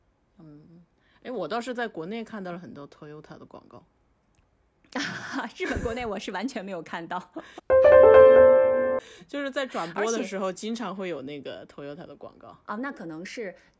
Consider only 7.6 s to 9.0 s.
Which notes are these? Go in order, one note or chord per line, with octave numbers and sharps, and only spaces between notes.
C5
D5
C5
A4
C5
C5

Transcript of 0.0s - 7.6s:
嗯，哎，我倒是在国内看到了很多 Toyota 的广告，日本国内我是完全没有看到，